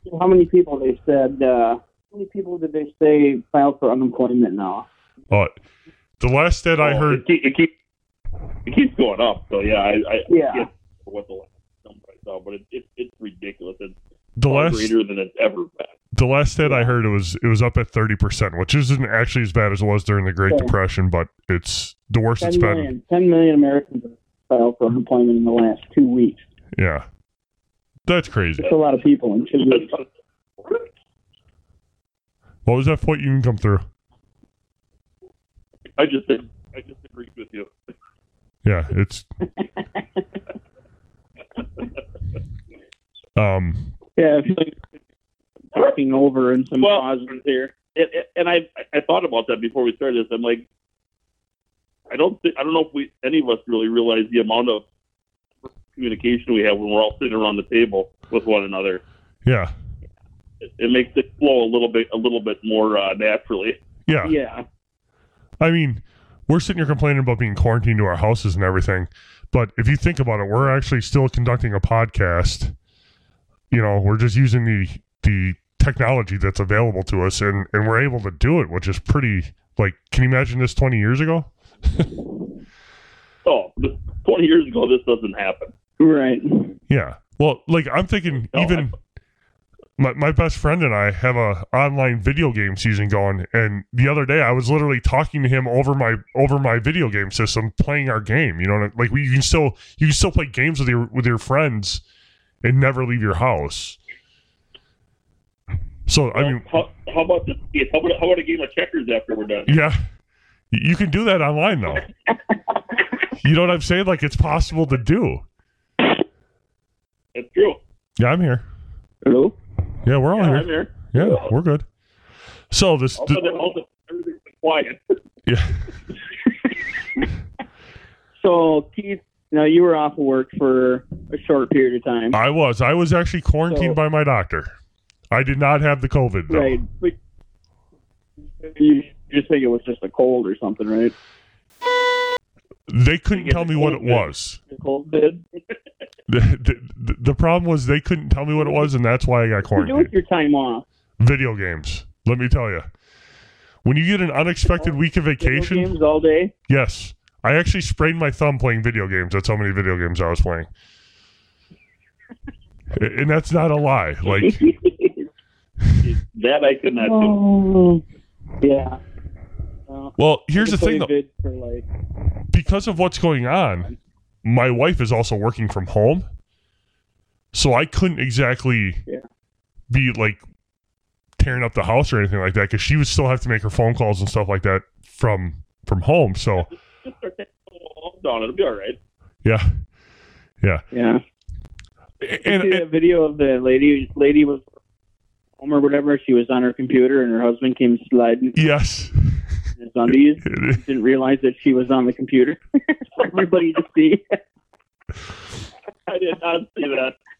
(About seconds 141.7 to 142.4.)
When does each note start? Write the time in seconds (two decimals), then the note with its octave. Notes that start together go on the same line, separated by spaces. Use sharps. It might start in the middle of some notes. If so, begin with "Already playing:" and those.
141.83 B4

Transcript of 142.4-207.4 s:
They couldn't tell me what it was. The cold did. The, the, the problem was they couldn't tell me what it was, and that's why I got What you do with your time off? Video games. Let me tell you. When you get an unexpected week of Video vacation, games all day. yes, I actually sprained my thumb playing video games. That's how many video games I was playing, and that's not a lie. Like that I could not do. oh, yeah. Well, Well, here's the thing, though. For like, Because of what's going on, my wife is also working from home, so I couldn't exactly Yeah. be like tearing up the house or anything like that because she would still have to make her phone calls and stuff like that from from home. So Just start taking a little down. It'll be all right. Yeah. Yeah, yeah. And, see that video of the lady lady was home or whatever. She was on her computer and her husband came sliding yes, his undies. Didn't realize that she was on the computer everybody to see. I did not see that.